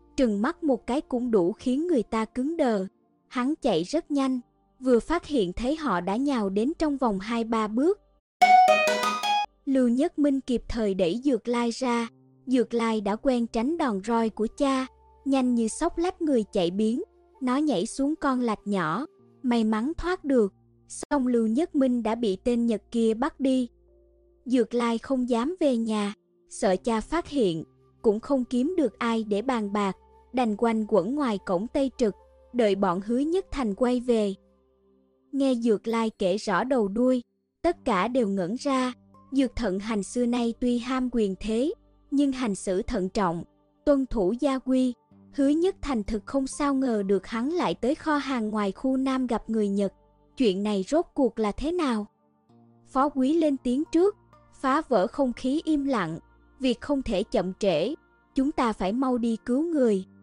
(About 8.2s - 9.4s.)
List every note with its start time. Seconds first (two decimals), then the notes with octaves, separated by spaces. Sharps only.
8.42 F#5
8.68 D#5
8.87 B4
9.03 D#6
9.23 G#5